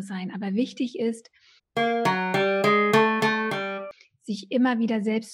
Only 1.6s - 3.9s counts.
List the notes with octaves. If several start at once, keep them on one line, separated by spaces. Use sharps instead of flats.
A#3
F#3
G3
G#3
A3
A3
G3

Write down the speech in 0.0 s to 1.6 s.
sein. Aber wichtig ist,